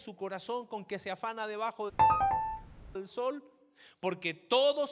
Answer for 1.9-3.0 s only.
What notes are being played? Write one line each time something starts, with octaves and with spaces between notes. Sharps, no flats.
A5
D#6
G5
A5